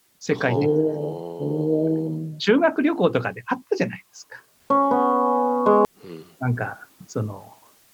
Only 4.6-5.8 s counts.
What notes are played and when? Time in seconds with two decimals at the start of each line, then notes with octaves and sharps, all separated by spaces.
4.70 C#4
4.91 B3
5.66 G#3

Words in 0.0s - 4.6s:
世界的に。おー修学旅行とかであったじゃないですか。